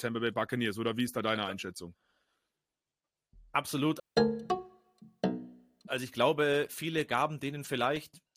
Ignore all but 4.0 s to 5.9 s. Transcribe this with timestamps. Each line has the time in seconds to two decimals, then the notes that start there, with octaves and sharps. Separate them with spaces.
4.17 D2 A#4 G#5
4.50 F#4
5.24 B1